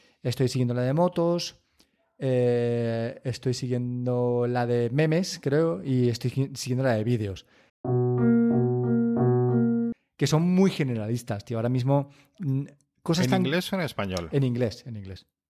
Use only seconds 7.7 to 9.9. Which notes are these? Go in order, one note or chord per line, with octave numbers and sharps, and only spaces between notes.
B2
A#3
B2
A#3
B2
A#3